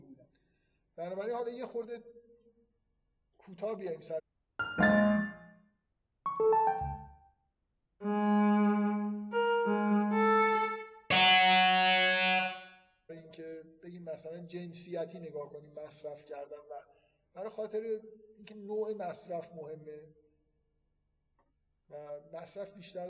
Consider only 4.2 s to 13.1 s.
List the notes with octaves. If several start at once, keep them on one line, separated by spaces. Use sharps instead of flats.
F6
A#1 G#3 F5 A6
C#6
A4
A5
G5
C#2
G#3
A#4
G#3
A4
C#5 F#5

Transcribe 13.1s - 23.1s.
اینکه بگیم مثلا جنسیتی نگاه کنیم مصرف کردن و برای خاطر اینکه نوع مصرف مهمه و مصرف بیشتر